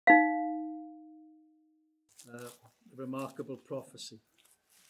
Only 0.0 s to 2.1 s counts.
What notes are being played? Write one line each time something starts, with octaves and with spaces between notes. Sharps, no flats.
D#4 F5